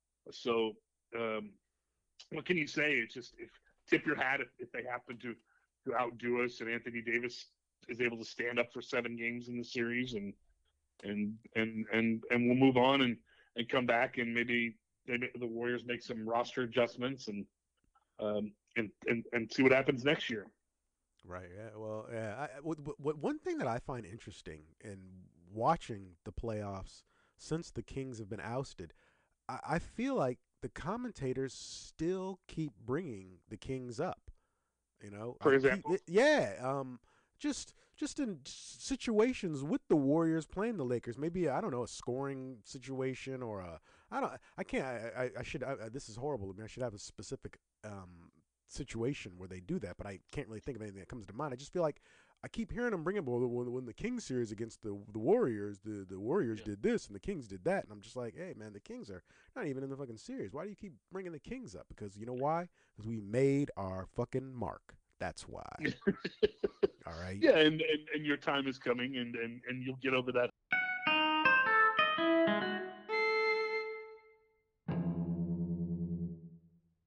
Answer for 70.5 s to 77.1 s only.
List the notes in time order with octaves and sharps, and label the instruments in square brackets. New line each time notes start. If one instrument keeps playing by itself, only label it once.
[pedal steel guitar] F#5
D#4
C5
A4
D#5
E4
G#3
F#4
[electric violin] A4 C7
[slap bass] F2 C#3 E3 F3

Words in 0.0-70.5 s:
So, um, what can you say? It's just if tip your hat if, if they happen to to outdo us, and Anthony Davis is able to stand up for seven games in the series, and and and and and we'll move on and and come back, and maybe they, the Warriors make some roster adjustments, and um, and and and see what happens next year. Right. Yeah. Well, yeah. I, what, what, one thing that I find interesting in watching the playoffs since the Kings have been ousted, I, I feel like the commentators still keep bringing the Kings up. You know, For keep- example? yeah. Um, just just in situations with the Warriors playing the Lakers, maybe I don't know a scoring situation or a I don't I can't I I, I should I, this is horrible. I mean I should have a specific um situation where they do that, but I can't really think of anything that comes to mind. I just feel like I keep hearing them bring up when, when the Kings series against the the Warriors, the the Warriors did this and the Kings did that, and I'm just like, hey man, the Kings are not even in the fucking series. Why do you keep bringing the Kings up? Because you know why? Because we made our fucking mark. That's why. All right. Yeah, and, and, and your time is coming, and, and, and you'll get over that